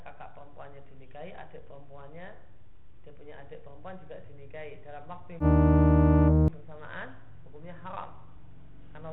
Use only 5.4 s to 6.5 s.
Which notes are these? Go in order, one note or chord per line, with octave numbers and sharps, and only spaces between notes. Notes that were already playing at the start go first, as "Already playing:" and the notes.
Already playing: D#2 D#3 D4